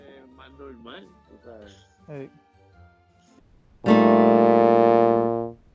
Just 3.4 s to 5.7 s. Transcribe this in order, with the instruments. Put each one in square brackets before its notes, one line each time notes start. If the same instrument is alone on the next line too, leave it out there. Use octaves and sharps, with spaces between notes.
[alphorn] A#2 [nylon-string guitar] G3 A3 D#4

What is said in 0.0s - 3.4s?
es más normal. Eh,